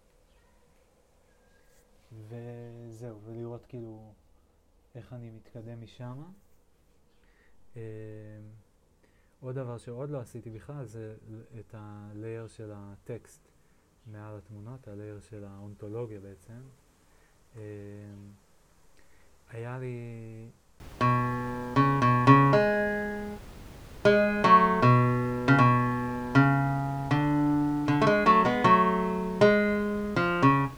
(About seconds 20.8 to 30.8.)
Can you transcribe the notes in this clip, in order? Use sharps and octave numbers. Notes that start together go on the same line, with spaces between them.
B2
C#3
B2
C#3
G#3
G#3
F#3 A3
B2
C#3
B2
C#3
D3
D3
A3
G#3
F#3 A3
G#3 B3
F#3 A3
G#3
F3
C#3